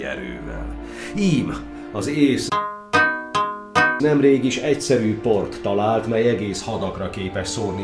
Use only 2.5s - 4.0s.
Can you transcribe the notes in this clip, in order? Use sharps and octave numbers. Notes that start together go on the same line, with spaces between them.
G#3
B3 D#4 F#4
G#3
B3 D#4 F#4